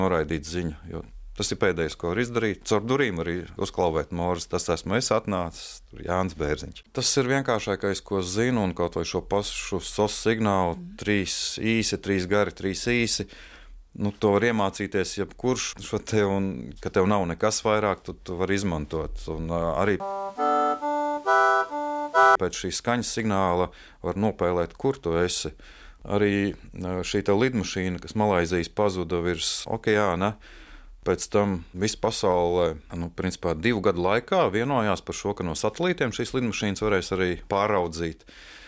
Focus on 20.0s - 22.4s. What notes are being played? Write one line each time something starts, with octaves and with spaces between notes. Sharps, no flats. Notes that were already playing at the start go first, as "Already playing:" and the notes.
Already playing: G3
B3 D4 A4
D4
G4 B4 E5
D4
G4 B4 E5